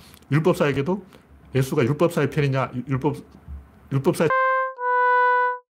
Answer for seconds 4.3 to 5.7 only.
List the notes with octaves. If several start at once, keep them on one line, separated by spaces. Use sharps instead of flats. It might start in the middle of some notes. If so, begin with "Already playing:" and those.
Already playing: C5
B4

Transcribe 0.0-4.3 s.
율법사에게도 예수가 율법사의 편이냐, 율법, 율법사에